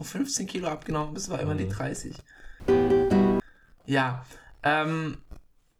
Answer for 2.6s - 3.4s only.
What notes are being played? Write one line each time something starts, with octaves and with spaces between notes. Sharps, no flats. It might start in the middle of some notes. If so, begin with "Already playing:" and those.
A2 E3 B3 G4
G4
B2 G3 B3 E4 F#4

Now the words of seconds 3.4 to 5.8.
Ja, ähm,